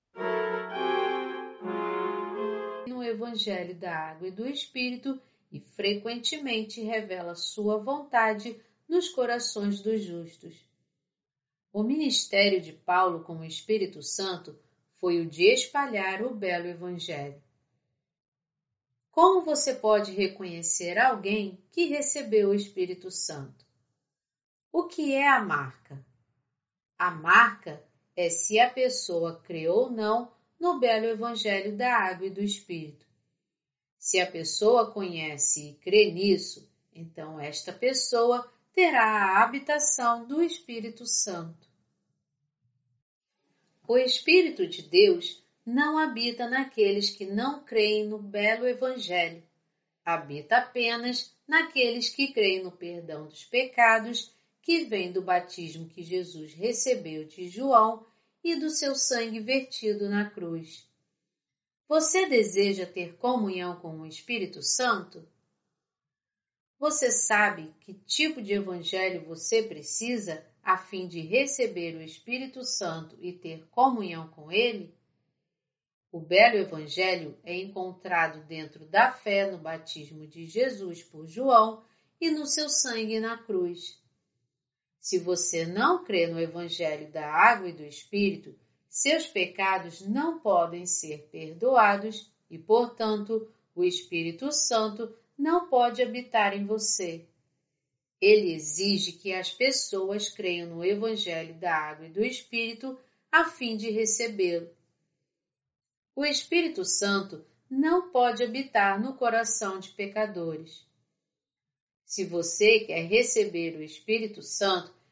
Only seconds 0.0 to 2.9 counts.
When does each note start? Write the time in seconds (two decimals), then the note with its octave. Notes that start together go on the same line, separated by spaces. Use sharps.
0.18 F#3 E4 A4 A#4
0.71 C4 F#4 G4 A4 G5 G#5
1.62 F#3 G#3 F4
2.34 A3 G#4 C5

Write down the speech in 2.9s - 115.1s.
no Evangelho da Água e do Espírito e frequentemente revela sua vontade nos corações dos justos. O ministério de Paulo com o Espírito Santo foi o de espalhar o belo Evangelho. Como você pode reconhecer alguém que recebeu o Espírito Santo? O que é a marca? A marca é se a pessoa crê ou não no belo Evangelho da Água e do Espírito. Se a pessoa conhece e crê nisso, então esta pessoa terá a habitação do Espírito Santo. O Espírito de Deus não habita naqueles que não creem no belo Evangelho. Habita apenas naqueles que creem no perdão dos pecados que vem do batismo que Jesus recebeu de João e do seu sangue vertido na cruz. Você deseja ter comunhão com o Espírito Santo? Você sabe que tipo de evangelho você precisa a fim de receber o Espírito Santo e ter comunhão com ele? O belo evangelho é encontrado dentro da fé no batismo de Jesus por João e no seu sangue na cruz. Se você não crê no evangelho da água e do Espírito, seus pecados não podem ser perdoados e, portanto, o Espírito Santo não pode habitar em você. Ele exige que as pessoas creiam no Evangelho da Água e do Espírito a fim de recebê-lo. O Espírito Santo não pode habitar no coração de pecadores. Se você quer receber o Espírito Santo,